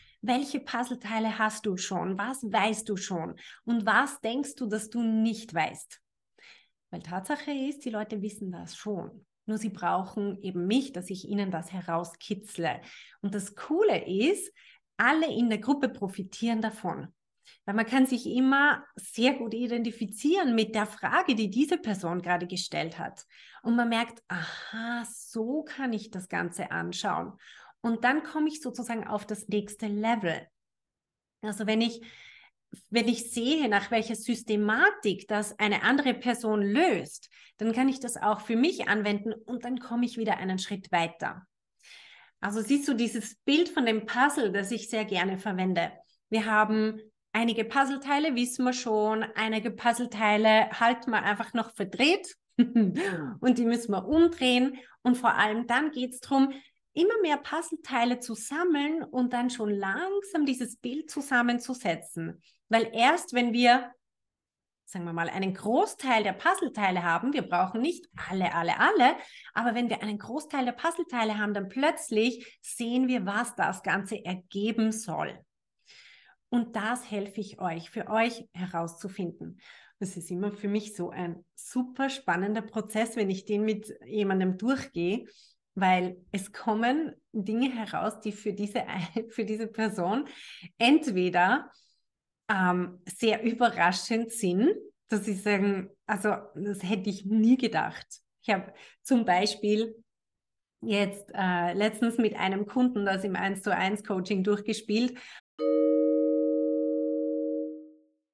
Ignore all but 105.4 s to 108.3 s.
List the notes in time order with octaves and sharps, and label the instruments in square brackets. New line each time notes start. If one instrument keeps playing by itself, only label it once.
[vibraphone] D#4 A#4 C#5